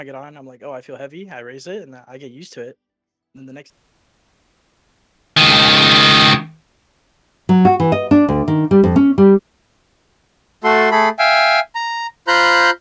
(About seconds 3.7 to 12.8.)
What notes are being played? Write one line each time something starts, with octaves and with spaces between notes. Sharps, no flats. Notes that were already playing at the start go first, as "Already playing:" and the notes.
C#2 D#3
F#3
F#4
E3
D#5
D4
D2
D#3
G3
F2
C#4
G3
A3 F#4 A4 C6
A3 G#4 A4 B5
E5 F5 G5 G#5
A#5
F4 C5 A#5 B5 F#6 G6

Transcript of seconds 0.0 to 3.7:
get on, I'm like, oh, I feel heavy. I raise it, and I get used to it. And then the next